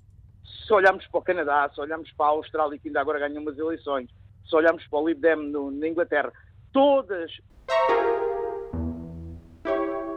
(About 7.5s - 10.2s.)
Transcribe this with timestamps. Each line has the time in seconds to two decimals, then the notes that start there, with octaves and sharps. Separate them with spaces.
7.68 C5 E5 A#5 C#6
7.89 F4 G4 G#4 A#4
8.73 E2
9.65 E4 G4 C#5